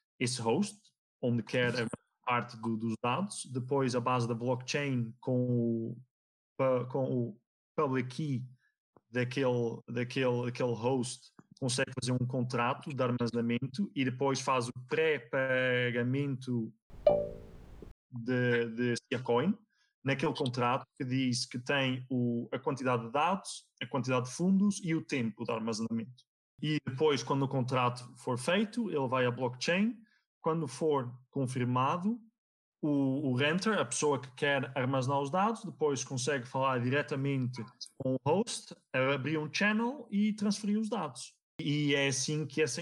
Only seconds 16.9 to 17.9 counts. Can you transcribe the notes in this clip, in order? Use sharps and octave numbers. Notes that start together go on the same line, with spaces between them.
A1 D5